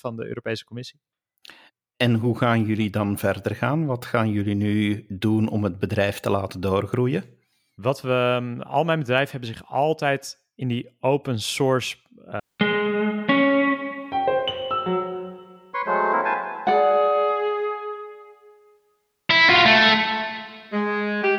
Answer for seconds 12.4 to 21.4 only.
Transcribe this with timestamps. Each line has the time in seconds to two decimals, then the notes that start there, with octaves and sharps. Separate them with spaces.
12.61 G#3
13.29 C#4
14.12 G5
14.27 C5
14.48 F#7
14.71 E6
14.86 F#3
15.74 B4 C#5 C6 C#6
15.87 F#3 G#3 A3 C5
16.12 A#3 C4 E4
16.25 B4 C5 G#5 A5
16.67 G#4 D5 F#5
19.30 E4
19.49 F4 F#4
19.66 A3
20.73 G#3
21.23 G4